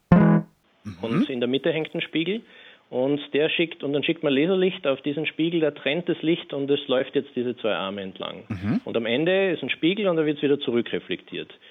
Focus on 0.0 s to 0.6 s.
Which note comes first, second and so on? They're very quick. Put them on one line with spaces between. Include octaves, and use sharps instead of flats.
F3 G#3 E3